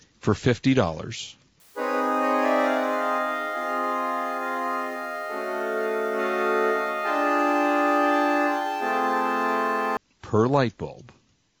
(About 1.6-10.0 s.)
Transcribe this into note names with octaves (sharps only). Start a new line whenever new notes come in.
C4 D#4 G#4 B4 C#5
C#5 D#5
D5 E5
F5
F#5
D#5 F5
C4 F4 G#4
D#5 F5
A3 C#4 F#4 A4
D#5 F5
D4 F4 G#4 G5 A5
A3 C4 F4 G#4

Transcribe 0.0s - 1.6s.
for fifty dollars